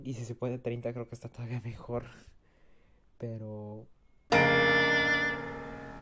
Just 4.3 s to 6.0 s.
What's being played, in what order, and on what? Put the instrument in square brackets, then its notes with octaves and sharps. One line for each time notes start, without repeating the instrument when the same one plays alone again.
[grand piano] F1 C#3 D7 [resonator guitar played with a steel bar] A#3 [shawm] D4